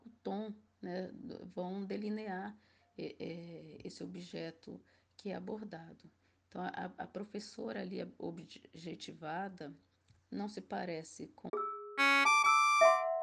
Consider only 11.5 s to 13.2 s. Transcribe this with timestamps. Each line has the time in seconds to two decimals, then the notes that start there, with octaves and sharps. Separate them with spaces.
11.53 G#4 E6
11.98 C#4
12.25 A5 D6
12.44 A5 D6 E6
12.81 E5 F#5 C6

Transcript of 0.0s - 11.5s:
o tom, né? vão delinear é, é, esse objeto que é abordado. Então, a, a professora ali objetivada não se parece com